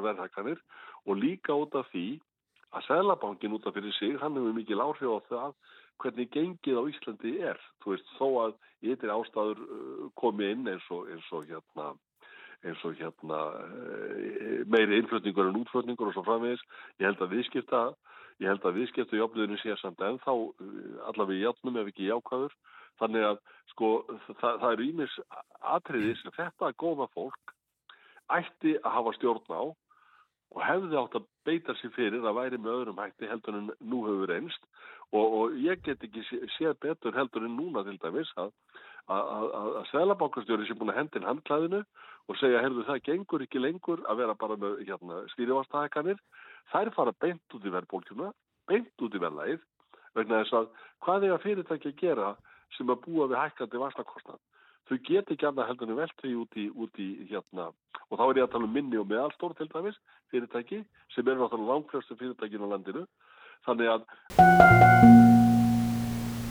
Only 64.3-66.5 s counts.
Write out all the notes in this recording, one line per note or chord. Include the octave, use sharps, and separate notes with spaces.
F3 F#5
F5
A#2
F#5
A#3